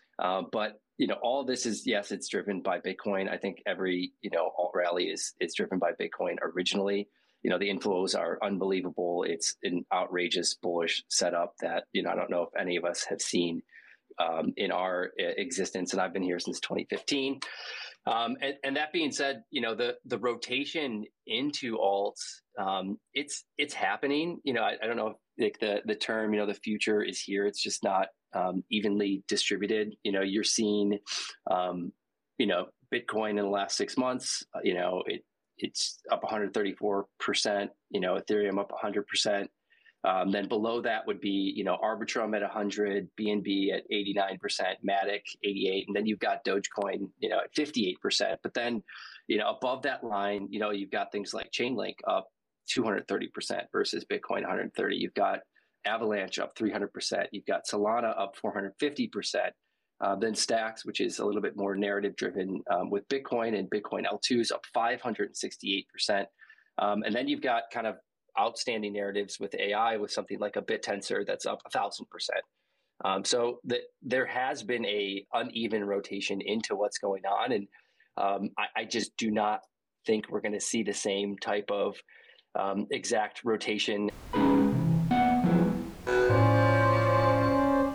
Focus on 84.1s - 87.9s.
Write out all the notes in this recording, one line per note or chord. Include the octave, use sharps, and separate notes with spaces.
G#3 C#4 D#4 G#4 B4 B5
C3 E3
A#3 B3 D5 E5 F#5
F3 F#3 G#3 B3 E4 B4
B2
A2 F3 C#4 C5 D5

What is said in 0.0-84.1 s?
Uh, but you know, all this is yes, it's driven by Bitcoin. I think every you know alt rally is is driven by Bitcoin originally. You know, the inflows are unbelievable. It's an outrageous bullish setup that you know I don't know if any of us have seen um, in our uh, existence, and I've been here since 2015. Um, and, and, that being said, you know the the rotation into alts, um, it's it's happening. You know, I, I, don't know if like the the term, you know, the future is here. It's just not um, evenly distributed. You know, you're seeing, um, you know, Bitcoin in the last six months. Uh, you know, it it's up 134 percent. You know, Ethereum up 100 percent. Um, then below that would be, you know, Arbitrum at 100, BNB at 89%, Matic 88, and then you've got Dogecoin, you know, at 58%. But then, you know, above that line, you know, you've got things like Chainlink up 230% versus Bitcoin 130. You've got Avalanche up 300%. You've got Solana up 450%. Uh, then Stacks, which is a little bit more narrative driven um, with Bitcoin and Bitcoin L2 is up 568%. Um, and then you've got kind of outstanding narratives with AI with something like a BitTensor that's up a thousand percent. Um, so the, there has been a uneven rotation into what's going on, and um, I, I, just do not think we're going to see the same type of um, exact rotation.